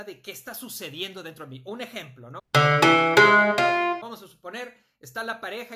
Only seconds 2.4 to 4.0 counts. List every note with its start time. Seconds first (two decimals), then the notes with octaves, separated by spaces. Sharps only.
2.55 D3
2.82 E3
3.17 G#3
3.58 F4